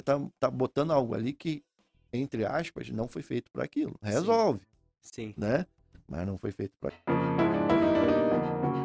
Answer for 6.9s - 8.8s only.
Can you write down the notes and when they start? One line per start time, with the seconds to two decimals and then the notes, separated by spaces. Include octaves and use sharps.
7.07 F2 C#3 F3 A#3
7.38 G#2 F3 G#3 E4
7.54 D4
7.69 G2 D#3 G3 A#3 E4
7.82 D#4
7.95 D4
8.00 B2 G3 A#3
8.08 D#4
8.31 F2 D3 F3 A#3
8.63 C#3 F#3 A#3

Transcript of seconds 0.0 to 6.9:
tá, tá botando algo ali que, entre aspas, não foi feito para aquilo. Resolve, Sim. Né? mas não foi feito para